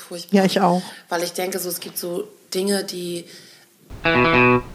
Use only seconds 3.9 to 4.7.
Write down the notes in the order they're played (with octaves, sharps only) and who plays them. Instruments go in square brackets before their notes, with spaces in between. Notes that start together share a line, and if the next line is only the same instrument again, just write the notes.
[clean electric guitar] E3
B2
E3
B2